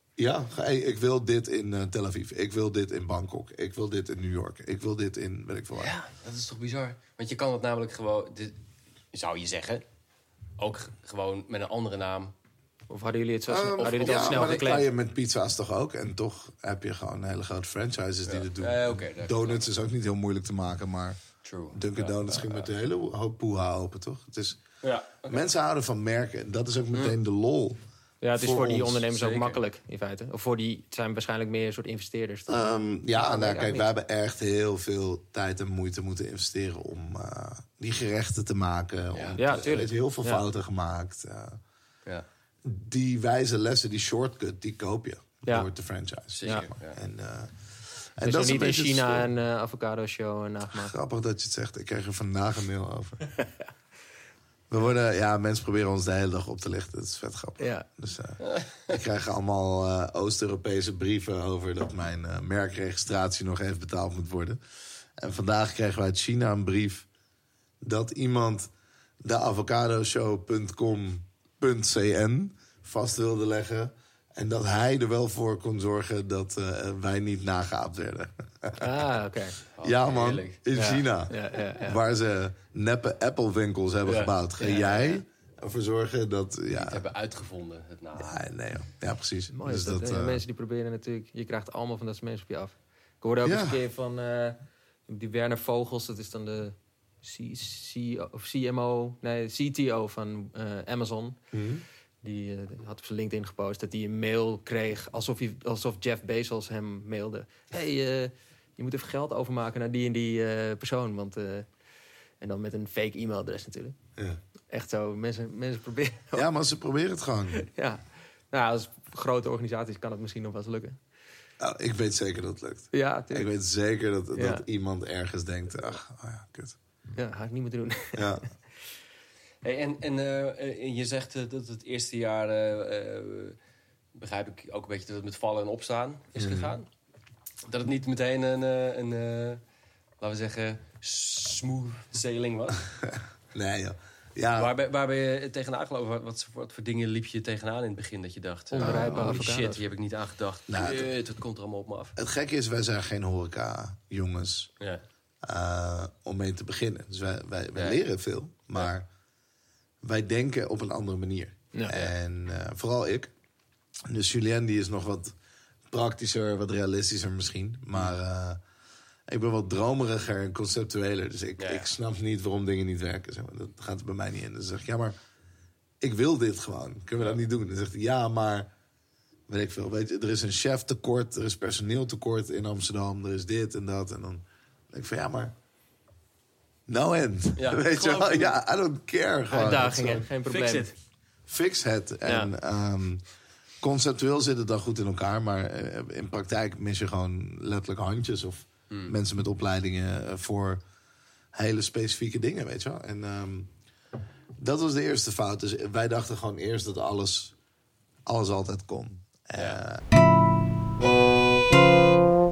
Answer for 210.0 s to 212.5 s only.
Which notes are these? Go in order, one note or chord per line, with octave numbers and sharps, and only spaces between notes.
A2 C#3 F3 E4 B5
B2 B4
C#3 F3 F5 C6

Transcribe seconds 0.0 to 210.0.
Ja, hey, ik wil dit in eh, Tel Aviv. Ik wil dit in Bangkok. Ik wil dit in New York. Ik wil dit in, weet ik veel waar. Ja, dat is toch bizar? Want je kan het namelijk gewoon... Dit, zou je zeggen... Ook gewoon met een andere naam... Of hadden jullie het zo Ehm, hadden jullie ja, snel maar dat kan gekleed? je met pizza's toch ook. En toch heb je gewoon hele grote franchises die dat doen. Donuts is ook niet heel moeilijk te maken, maar True. Dunkin' Ja, Donuts ging met een hele hoop poeha open, toch? Het is. Mensen houden van merken. Dat is ook meteen de lol. Ja, het is voor, die ondernemers ook makkelijk in feite. Of voor die, het zijn waarschijnlijk meer een soort investeerders. Ehm, ja, nou, kijk, niet. we hebben echt heel veel tijd en moeite moeten investeren om eh, die gerechten te maken. Om, Ja, te- tuurlijk. weet je, heel veel Ja. fouten gemaakt. eh. Ja, die wijze lessen, die shortcut, die koop je Ja. door de franchise. zeker. Ja. En, eh, en dus dat is niet in China een eh, avocado show uh, nagemaakt. Grappig dat je het zegt. Ik kreeg er vandaag een mail over. We worden, ja, mensen proberen ons de hele dag op te lichten. Het is vet grappig. Ja. Dus eh, ik krijg allemaal Oost-Europese brieven over dat mijn merkregistratie nog even betaald moet worden. En vandaag kregen we uit China een brief dat iemand de avocadoshow.com.cn vast wilde leggen. En dat hij er wel voor kon zorgen dat eh, wij niet nagaapt werden. Ah, oké. ja, man. heerlijk. In Ja. China. Ja, ja, ja. Waar ze neppe Apple-winkels hebben Ja. gebouwd. Ga Ja, jij ja, ervoor zorgen dat. Ja, hebben uitgevonden, het naam. Ah, nee, ja precies. Mooi dus dat, eh, mensen die proberen natuurlijk... Je krijgt allemaal van dat soort mensen op je af. Ik hoorde ook Ja. eens een keer van eh, die Werner Vogels. Dat is dan de C- of CMO, nee, CTO van eh, Amazon. mhm. Die eh, had op zijn LinkedIn gepost dat hij een mail kreeg... alsof, hij, alsof Jeff Bezos hem mailde. hey, eh, je moet even geld overmaken naar die en die persoon. Want, en dan met een fake e-mailadres natuurlijk. ja. Echt zo, mensen, mensen proberen... ja, maar ze proberen het gewoon. Ja. Nou, als grote organisaties kan het misschien nog wel eens lukken. Nou, ik weet zeker dat het lukt. Ja, Ik weet zeker dat, Ja. dat iemand ergens denkt: ach, oh ja, kut. Ja, ga ik niet moeten doen. Ja. Hey, en en eh, eh, je zegt eh, dat het eerste jaar, begrijp ik ook een beetje dat het met vallen en opstaan is Mhm. gegaan. Dat het niet meteen een, eh, een eh, laten we zeggen, smooth sailing was. Nee, joh. Ja, Waar, ben, waar ben je tegenaan gelopen? Wat, wat, voor dingen liep je tegenaan in het begin dat je dacht... holy avocados. shit, hier heb ik niet aan gedacht. Nou, het- komt er allemaal op me af. het gekke is, wij zijn geen horeca-jongens Ja. Eh, om mee te beginnen. Dus wij, wij, wij Ja. leren veel, maar wij denken op een andere manier. Ja. En eh, vooral ik. Dus Julien die is nog wat praktischer, wat realistischer misschien. Maar eh, ik ben wat dromeriger en conceptueler. Dus ik, ik snap niet waarom dingen niet werken. Zeg maar. Dat gaat er bij mij niet in. Dus dan zeg ik, ja, maar ik wil dit gewoon. Kunnen we dat niet doen? Dan zegt hij, ja, maar... Weet ik veel. Weet je, er is een chef tekort, er is personeel tekort in Amsterdam, er is dit en dat. En dan denk ik van, ja, maar... No end. Ja, Weet je wel? Ja, I don't care. Gewoon. Uitdagingen, Het geen Fix probleem. it. fix het. En ehm, conceptueel zit het dan goed in elkaar, maar eh, in praktijk mis je gewoon letterlijk handjes of Hmm. mensen met opleidingen eh, voor hele specifieke dingen, weet je wel. En ehm, dat was de eerste fout. Dus wij dachten gewoon eerst dat alles, alles altijd kon. Ja.